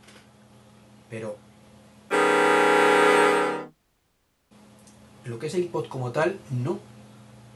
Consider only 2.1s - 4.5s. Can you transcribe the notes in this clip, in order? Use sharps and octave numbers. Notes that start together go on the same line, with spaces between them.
D#3 G3 B3 C#4 G#4